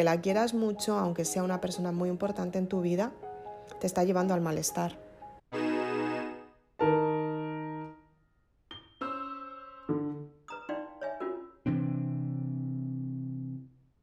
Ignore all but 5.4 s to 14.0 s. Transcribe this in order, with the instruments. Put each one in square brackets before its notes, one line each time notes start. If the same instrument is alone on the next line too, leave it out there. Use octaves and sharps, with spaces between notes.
[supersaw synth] B2 B3 D#4 G#4 E7
[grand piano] D#3 A#4 A5
[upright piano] G7
[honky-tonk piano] C#4 C5 E6
[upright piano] D3
[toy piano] B4 A#5 D#6
D#4 E4 D5 F5 G5 C6
C#5 E5 G#5
C#4 F4 F#4 A#4
[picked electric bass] C3 E3 C4 D4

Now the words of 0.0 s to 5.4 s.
la quieras mucho, aunque sea una persona muy importante en tu vida, te está llevando al malestar.